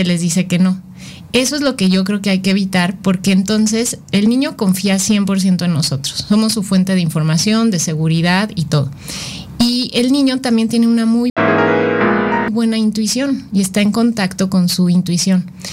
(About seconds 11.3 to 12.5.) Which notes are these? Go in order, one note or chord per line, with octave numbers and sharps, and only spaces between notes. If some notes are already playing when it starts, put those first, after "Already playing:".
G#2 E3 A#3 C#4 E5
G#4
A#4
B4
A#1 A#2 G#3 B3
A#5